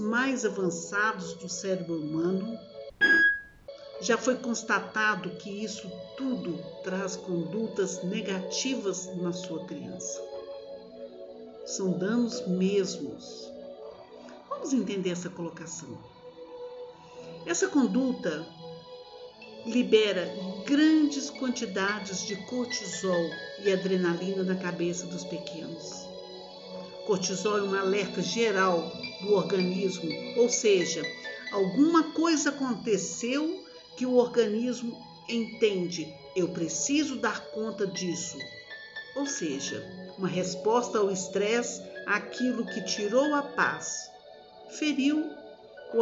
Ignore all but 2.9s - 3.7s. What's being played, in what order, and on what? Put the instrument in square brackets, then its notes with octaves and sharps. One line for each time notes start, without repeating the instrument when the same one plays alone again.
[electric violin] G#6